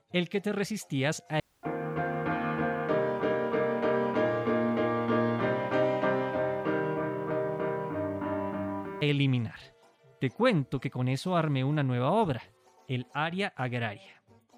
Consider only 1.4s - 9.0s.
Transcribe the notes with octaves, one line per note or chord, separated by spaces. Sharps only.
D#2 D#3 C4 F4
D#2 D#3 C4 F4
D#2 D#3 C4 F4
D#2 D#3 C4 F4
C3 G3 A#3 D#4
C3 G3 A#3 D#4
C3 G3 A#3 D#4
C3 G3 A#3 D#4
A#2 A#3 D#4
A#2 A#3 D#4
A#2 A#3 D#4
A#2 A#3 D#4
C3 G3 C4 D#4
C3 G3 C4 D#4
C3 G3 C4 D#4
C3 G3 C4 D#4
C3 D#3 G3 D#4
C3 D#3 G3 D#4
C3 D#3 G3 D#4
C3 D#3 G3 D#4
G2 G3 D#4
G2 G3 D#4
G2 G3 D#4
G3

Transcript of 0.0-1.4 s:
el que te resistías a